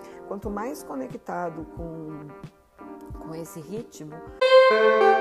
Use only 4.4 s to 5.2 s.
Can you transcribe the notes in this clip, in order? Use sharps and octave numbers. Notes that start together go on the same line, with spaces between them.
C5
A3
G4